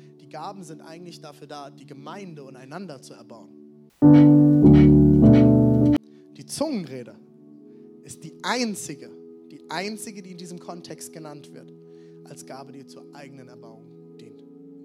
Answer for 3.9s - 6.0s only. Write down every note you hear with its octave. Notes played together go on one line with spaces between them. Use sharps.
D3 B3 D4
D2 D3 F#3 D4
B2 A3 D4
D4